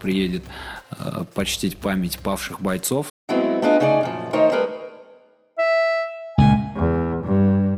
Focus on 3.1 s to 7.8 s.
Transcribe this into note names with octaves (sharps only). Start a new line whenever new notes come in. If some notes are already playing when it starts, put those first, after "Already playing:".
F#3 G#3 A3 B3 C4 E4
A3 B3 D4 F4 G#4 D#5
C#3 A3 D#4 G#4 D5
F#2 A#2 F3
D#3 A3 D#4 A#4 C5 C#5
G3 A3 G#4 A#4 B4
E5
C#2 A#2 G#5
E2
G2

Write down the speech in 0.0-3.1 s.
приедет э, почтить память павших бойцов,